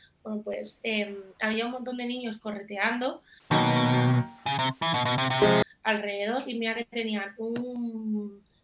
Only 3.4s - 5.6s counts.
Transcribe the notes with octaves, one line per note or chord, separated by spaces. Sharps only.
B2 D#3 F#3 A#3
C#3
C3
E3
B2
B2
C3
C3
F3 G#3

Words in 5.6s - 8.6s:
alrededor y mira que tenían un,